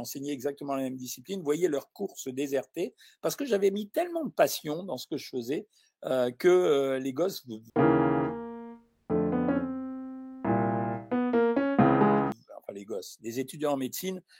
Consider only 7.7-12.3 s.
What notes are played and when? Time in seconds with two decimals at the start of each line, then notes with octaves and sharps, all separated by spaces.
7.76 D#2 C#3 E3 A#3
9.10 F2 D3 A3
9.32 B3
9.48 C#4
9.55 C4
10.45 C2 A#2
11.11 B3
11.33 A#3
11.56 C#4
11.79 C#2 C#3 E3 C4
12.01 G#3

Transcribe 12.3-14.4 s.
enfin les gosses, les étudiants en médecine